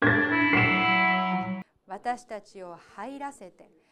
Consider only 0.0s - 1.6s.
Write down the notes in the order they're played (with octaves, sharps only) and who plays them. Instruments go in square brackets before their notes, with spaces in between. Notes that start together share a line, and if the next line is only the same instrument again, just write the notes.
[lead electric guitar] D4 [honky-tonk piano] G#6 A6
[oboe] E4
[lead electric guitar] F#3 F#5 [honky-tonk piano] C7 E7